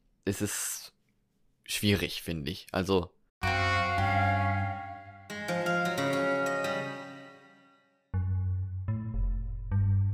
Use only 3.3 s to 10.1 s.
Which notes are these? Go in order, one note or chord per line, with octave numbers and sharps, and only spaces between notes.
F#2 C4 F#4 F5 D6
G2 C#4 G4
G#3
F3
F5
F#3
C#3
C#4
D#5
G3
F#2
A2
F1
G2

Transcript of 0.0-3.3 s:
es ist schwierig, finde ich. Also,